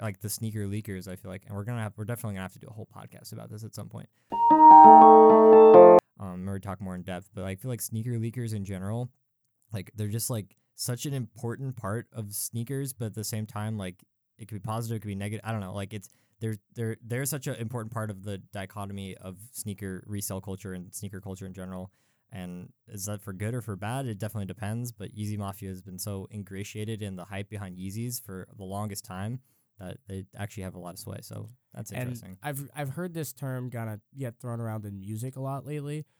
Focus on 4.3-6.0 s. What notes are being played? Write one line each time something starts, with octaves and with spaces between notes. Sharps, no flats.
A#5
D#4
G5
A3
C#6
A3
A5
F3